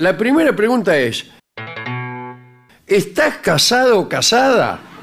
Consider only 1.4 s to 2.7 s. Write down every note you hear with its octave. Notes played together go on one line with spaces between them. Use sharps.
A2
E3
A2
B2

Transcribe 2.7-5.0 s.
¿estás casado o casada?